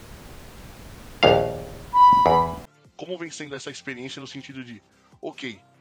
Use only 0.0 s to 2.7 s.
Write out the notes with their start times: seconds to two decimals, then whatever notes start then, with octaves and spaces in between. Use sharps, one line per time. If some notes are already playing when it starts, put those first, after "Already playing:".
1.23 A#1 D#2 F5
1.93 B5
2.26 E2